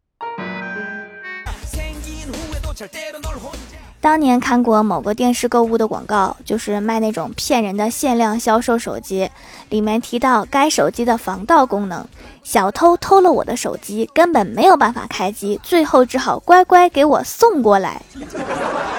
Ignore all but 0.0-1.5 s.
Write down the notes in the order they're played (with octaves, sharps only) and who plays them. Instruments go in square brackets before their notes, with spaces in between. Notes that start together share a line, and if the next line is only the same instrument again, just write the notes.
[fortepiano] A#4 A#5
[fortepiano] F#2 A#2 [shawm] B4
[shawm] G5
[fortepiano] G#3
[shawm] F#4